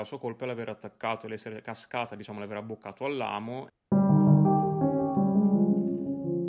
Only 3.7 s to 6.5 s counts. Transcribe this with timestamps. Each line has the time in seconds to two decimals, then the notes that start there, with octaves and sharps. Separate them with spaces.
3.92 G3
4.09 D#3
4.27 D#3
4.45 G4
4.63 G4
4.81 C#4
4.98 G4
5.17 G3
5.35 G#3
5.53 F3
5.70 C#4
5.88 C#4
6.06 C#4
6.24 F3